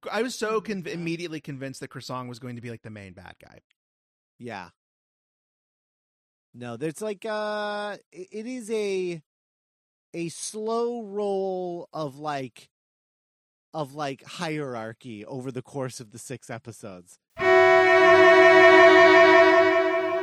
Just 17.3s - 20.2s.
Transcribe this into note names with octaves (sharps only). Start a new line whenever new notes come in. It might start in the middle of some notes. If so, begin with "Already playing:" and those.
E4 F#4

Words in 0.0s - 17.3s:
I was so conv- immediately convinced that Croissant was going to be like the main bad guy. Yeah. No, there's like, uh, it, it is a, a slow roll of like, of like hierarchy over the course of the six episodes.